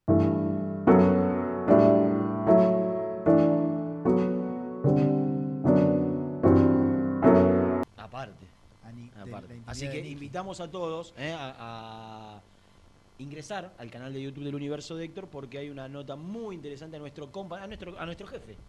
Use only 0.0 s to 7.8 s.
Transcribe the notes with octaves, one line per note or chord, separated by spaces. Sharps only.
G2 E3 A3
F#2 F#3 B3 F#4 A4
A2 G3 D4 F#4
F#3 A3 E4
E3 A3 D4
F#3 B3 F#4 A4
D3 G3 C4
F#2 D3 F#3 B3 D4
G2 E3 G3 C4 F#4
F#2 F#3 B3 E4 A4